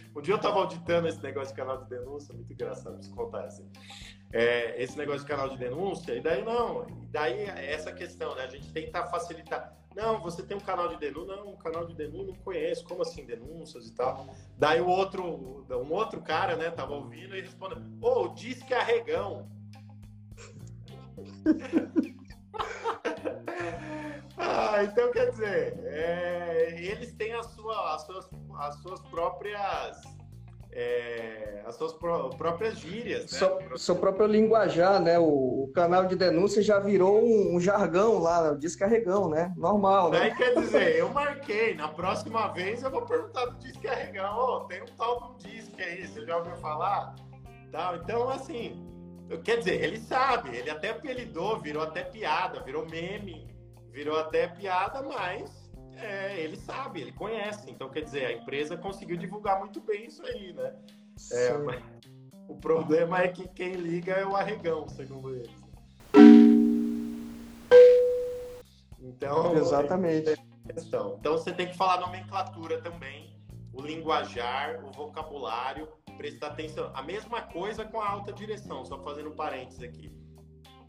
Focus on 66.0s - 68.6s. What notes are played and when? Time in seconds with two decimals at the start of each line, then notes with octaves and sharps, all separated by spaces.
66.14 A#3 D4 G#4
67.71 B4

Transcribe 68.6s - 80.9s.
Então, exatamente. É questão. Então, você tem que falar nomenclatura também, o linguajar, o vocabulário, prestar atenção. A mesma coisa com a alta direção, só fazendo um parênteses aqui.